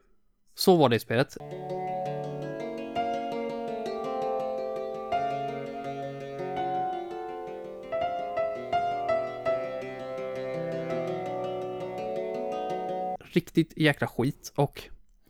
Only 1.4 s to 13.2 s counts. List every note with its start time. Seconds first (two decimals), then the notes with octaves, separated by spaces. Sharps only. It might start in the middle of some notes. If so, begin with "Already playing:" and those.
Already playing: D3 A3
1.51 F#3
1.69 F#3
1.87 A3
2.06 D3
2.24 C#4
2.42 E4
2.60 A#3
2.78 C#4
2.95 A#3 F5
3.13 C#4
3.32 A#3
3.49 A#3
3.68 A3
3.86 G4
4.04 C4
4.22 A3
4.40 A3
4.58 G4
4.76 G4
4.94 A3
5.12 C#3 F5
5.30 C#3
5.48 A#3
5.66 C#3
5.84 C#3
6.02 C#3
6.20 C#3
6.39 F#3
6.56 F4 F#5
6.75 G3
6.93 F4
7.11 A4
7.29 C4
7.47 G3
7.64 G3
7.83 C4
7.92 E5
8.01 D4 F5
8.19 G#3
8.37 G#3 E5
8.55 B2
8.73 G#3 F5
8.91 D4
9.09 B2 E5
9.27 D4
9.45 C3 E5
9.63 G3
9.82 C3
9.99 C3
10.18 G3
10.35 C3
10.54 E3
10.72 C3
10.90 B2 E5
11.07 F#3
11.26 D4
11.44 D4
11.62 D4
11.80 F#3
11.98 A3
12.16 F#3
12.34 B3
12.52 D#4
12.70 F#3
12.89 F#3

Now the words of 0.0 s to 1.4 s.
Så var det i spelet.